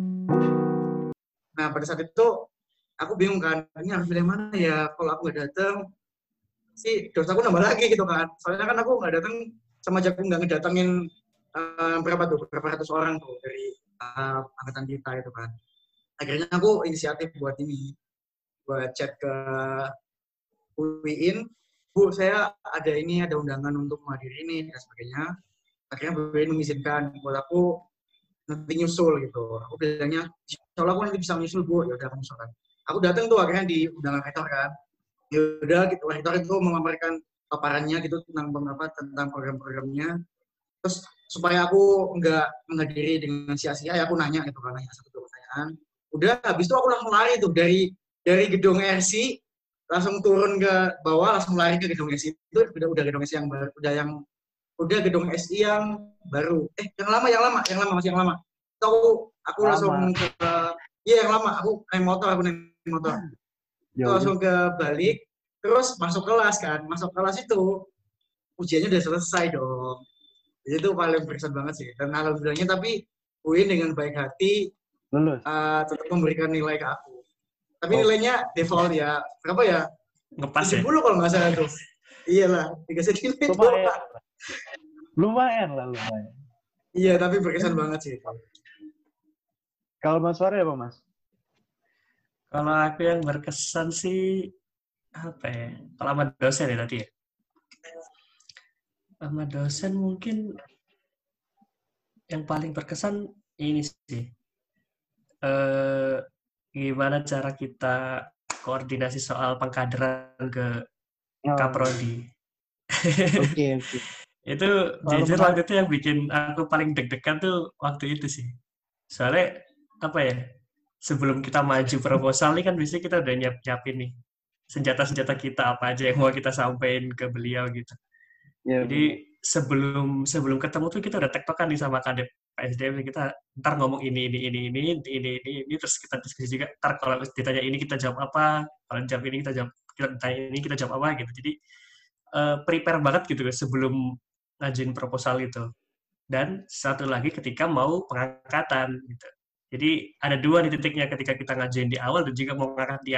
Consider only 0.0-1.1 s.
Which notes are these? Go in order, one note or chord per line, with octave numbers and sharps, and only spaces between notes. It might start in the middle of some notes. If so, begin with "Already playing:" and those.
Already playing: F#3
D#3 B3 F#4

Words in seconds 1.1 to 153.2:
nah pada saat itu aku bingung kan ini harus pilih mana ya? Kalau aku nggak datang sih dosaku nambah lagi gitu kan. Soalnya kan aku nggak datang sama aja aku nggak ngedatengin eh, berapa tuh berapa ratus orang tuh dari eh, angkatan kita itu kan. Akhirnya aku inisiatif buat ini buat chat ke UIN Bu saya ada ini ada undangan untuk menghadiri ini dan sebagainya. Akhirnya UIN mengizinkan buat aku nanti nyusul gitu. Aku bilangnya insya aku nanti bisa nyusul Bu. Ya udah aku nyusul kan aku datang tuh akhirnya di undangan rektor kan. Ya udah gitu rektor itu memaparkan paparannya gitu tentang beberapa tentang program-programnya. Terus supaya aku nggak menghadiri dengan sia-sia ya aku nanya gitu kan nanya satu dua pertanyaan. Udah habis itu aku langsung lari tuh dari dari gedung RC langsung turun ke bawah langsung lari ke gedung SI itu udah udah gedung SI yang baru udah yang udah gedung SI yang baru. Eh yang lama yang lama yang lama masih yang lama. Itu aku aku Lama. langsung ke iya yang lama. Aku naik motor aku naik motor Terus Jauh langsung ke balik terus masuk kelas kan masuk kelas itu ujiannya udah selesai dong Jadi itu paling berkesan banget sih dan alhamdulillahnya tapi UIN dengan baik hati lulus. eh, tetap memberikan nilai ke aku tapi Oh. nilainya default ya berapa ya Ngepas ya. 70 kalau nggak salah tuh iyalah dikasih nilai Lumayan. doang. Lumayan lah, lumayan. iya tapi berkesan banget sih Kalau Mas Farel apa, Mas? Kalau aku yang berkesan sih apa ya? Kalau sama dosen ya tadi ya. Sama dosen mungkin yang paling berkesan ini sih. Eh gimana cara kita koordinasi soal pengkaderan ke Oh, Kaprodi. Oke, oke. itu jujur waktu itu yang bikin aku paling deg-degan tuh waktu itu sih. Soalnya apa ya? Sebelum kita maju proposal nih kan biasanya kita udah nyiap-nyiapin nih senjata-senjata kita apa aja yang mau kita sampaikan ke beliau gitu. Ya, Jadi sebelum sebelum ketemu tuh kita udah tektokan nih sama kadep PSDM kita ntar ngomong ini ini ini ini ini ini ini, terus kita diskusi juga. Ntar kalau ditanya ini kita jawab apa kalau jawab ini kita jawab kita ditanya ini kita jawab apa gitu. Jadi eh, prepare banget gitu sebelum ngajuin proposal itu. Dan satu lagi ketika mau pengangkatan gitu jadi ada dua nih titiknya ketika kita ngajuin di awal dan juga mau ngangkat di